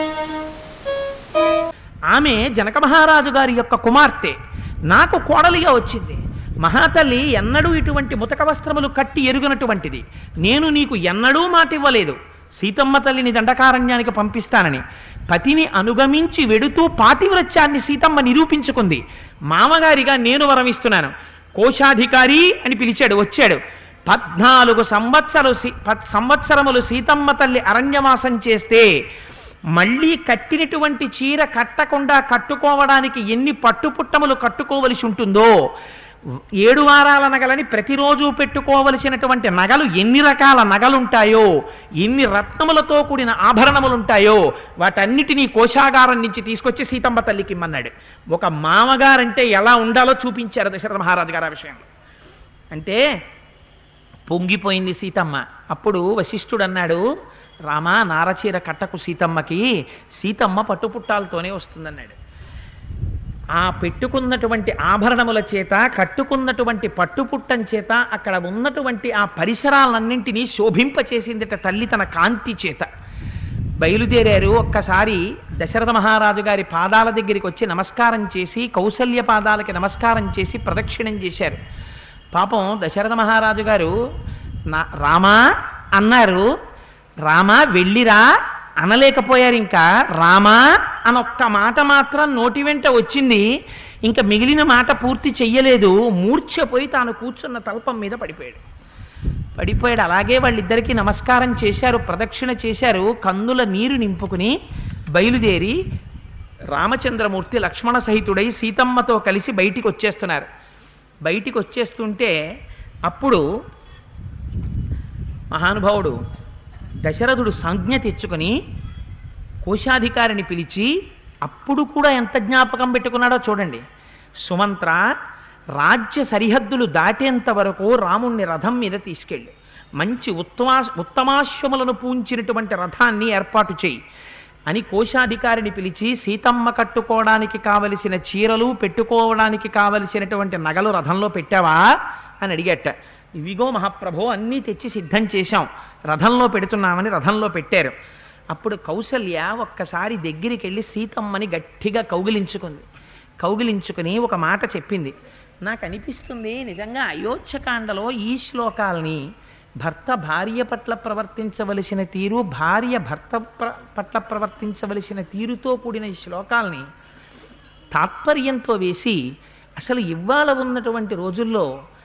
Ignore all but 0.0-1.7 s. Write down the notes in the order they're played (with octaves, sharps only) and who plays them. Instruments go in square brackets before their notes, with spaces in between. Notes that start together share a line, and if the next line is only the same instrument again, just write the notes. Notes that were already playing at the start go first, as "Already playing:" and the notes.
Already playing: [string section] D#4
[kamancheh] C#5
[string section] E4 [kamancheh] D#5